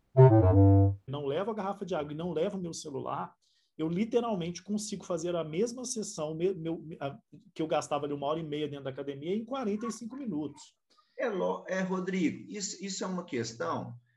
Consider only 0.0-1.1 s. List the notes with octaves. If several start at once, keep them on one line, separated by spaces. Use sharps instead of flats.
C3
A2
F#2
G2